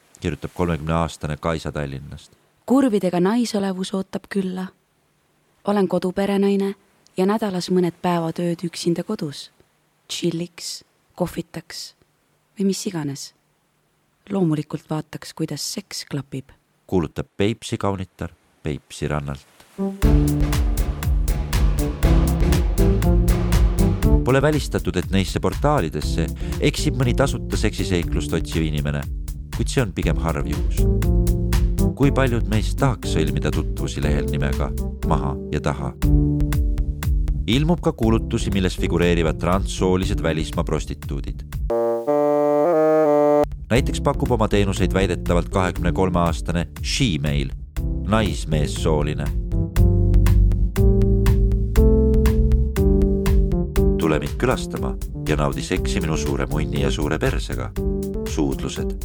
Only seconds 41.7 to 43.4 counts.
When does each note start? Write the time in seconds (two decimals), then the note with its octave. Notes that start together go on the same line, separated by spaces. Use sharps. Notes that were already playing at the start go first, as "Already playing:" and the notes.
Already playing: A#2
42.08 D3
42.65 F3
42.73 D#3
43.05 D3